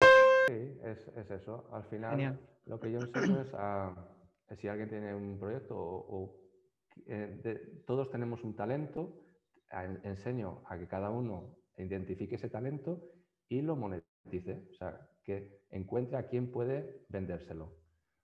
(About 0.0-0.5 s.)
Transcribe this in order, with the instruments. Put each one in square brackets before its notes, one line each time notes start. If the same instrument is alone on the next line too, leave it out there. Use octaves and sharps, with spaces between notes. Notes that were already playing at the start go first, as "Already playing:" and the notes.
[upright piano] C5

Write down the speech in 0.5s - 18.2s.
es, eso. Al final, lo que yo enseño es a, si alguien tiene un proyecto o, eh, todos tenemos un talento, enseño a que cada uno identifique ese talento y lo monetice, o sea, que encuentre a quién puede vendérselo.